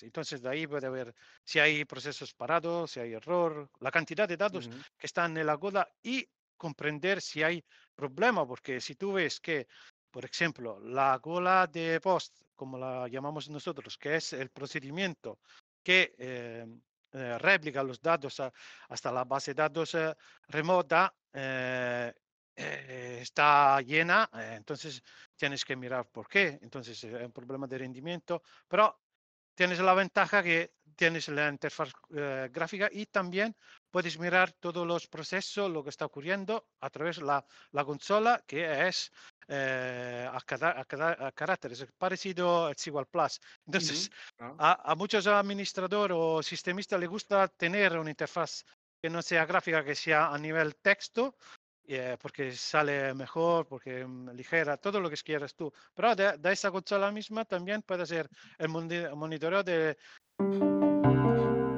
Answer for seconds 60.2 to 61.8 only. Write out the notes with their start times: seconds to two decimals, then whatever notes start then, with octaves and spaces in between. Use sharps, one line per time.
60.39 G3
60.61 D4
60.82 D4
61.04 C2
61.25 A#3
61.46 A#3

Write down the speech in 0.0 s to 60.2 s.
Entonces, de ahí puede ver si hay procesos parados, si hay error, la cantidad de datos que están en la coda y comprender si hay problema, porque si tú ves que, por ejemplo, la cola de post, como la llamamos nosotros, que es el procedimiento que eh, eh, replica los datos hasta la base de datos remota, eh, está llena, eh, entonces tienes que mirar por qué. Entonces es un problema de rendimiento, pero tienes la ventaja que tienes la interfaz eh, gráfica y también puedes mirar todos los procesos, lo que está ocurriendo a través de la, la consola, que es eh, a, cada, a, cada, a, caracteres, parecido al igual Plus. Entonces, uh -huh. a, a, muchos administradores o sistemistas les gusta tener una interfaz que no sea gráfica, que sea a nivel texto, eh, porque sale mejor, porque mm, ligera, todo lo que quieras tú. Pero de, de esa consola misma también puede ser el monitoreo de